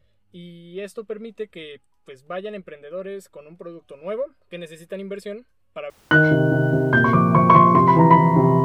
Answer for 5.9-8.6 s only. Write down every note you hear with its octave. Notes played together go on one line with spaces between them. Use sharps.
D#3 F#6
C3
C3
C3
A#2 G6
C#6
F3 D6
F3 C#6
C#6
F3 C6
C3 C6
B5
E3 A#5
B5
E3
C3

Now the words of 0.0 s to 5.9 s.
Y esto permite que pues vayan emprendedores con un producto nuevo que necesitan inversión para